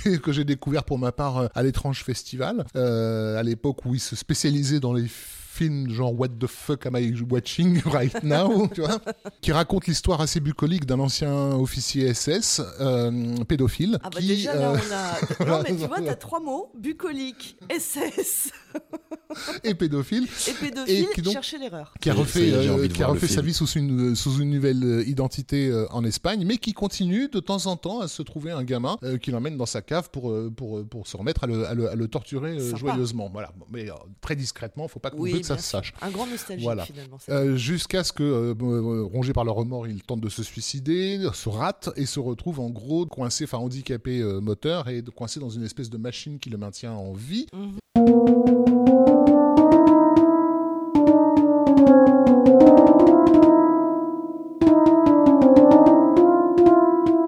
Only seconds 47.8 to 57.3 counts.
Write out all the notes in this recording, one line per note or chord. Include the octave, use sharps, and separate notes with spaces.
A#3
B3
B3
B3
B3
C4
D4
D4
D#4
E4
D#4
E4
D4
D#4
D4
C#4
C#4
C4
C4
B3
C4
D#4
D4
E4
D#4
F4
E4
E4
D#4
E4
E4
D#4
E4
D4
C#4
C4
D4
D#4
E4
F4
F4
E4
E4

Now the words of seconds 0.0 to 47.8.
que j'ai découvert pour ma part à l'étrange festival, à l'époque où il se spécialisait dans les film genre What the fuck am I watching right now, tu vois, qui raconte l'histoire assez bucolique d'un ancien officier SS euh, pédophile. Ah bah qui, déjà là euh, on a. non mais tu vois, t'as trois mots bucolique, SS et pédophile. Et pédophile. Et qui donc, chercher l'erreur. Qui a refait, euh, qui a refait sa vie sous une sous une nouvelle identité en Espagne, mais qui continue de temps en temps à se trouver un gamin qui l'emmène dans sa cave pour pour pour se remettre à le à le, à le torturer joyeusement. Voilà, mais très discrètement, faut pas que oui, ça se sache. Un grand nostalgique voilà. finalement. Euh, Jusqu'à ce que, euh, euh, rongé par le remords, il tente de se suicider, se rate et se retrouve en gros coincé, enfin handicapé euh, moteur et coincé dans une espèce de machine qui le maintient en vie. Mhm.